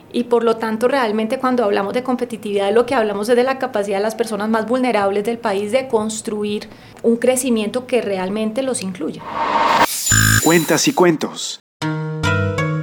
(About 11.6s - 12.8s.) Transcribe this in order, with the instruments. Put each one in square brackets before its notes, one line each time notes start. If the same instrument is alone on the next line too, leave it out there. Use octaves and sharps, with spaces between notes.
[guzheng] D#3
[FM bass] G2 [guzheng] A#4 B4 E5
[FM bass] D#3 [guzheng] C#5